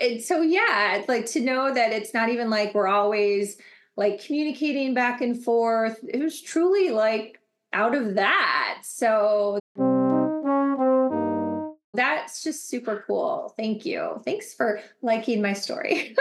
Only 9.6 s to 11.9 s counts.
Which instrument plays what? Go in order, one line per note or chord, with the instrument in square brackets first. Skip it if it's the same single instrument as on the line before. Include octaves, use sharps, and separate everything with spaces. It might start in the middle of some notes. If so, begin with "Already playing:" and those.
[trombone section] C3 G3 C4
D#4
C#4
C4
G2 G3 A#3 D#4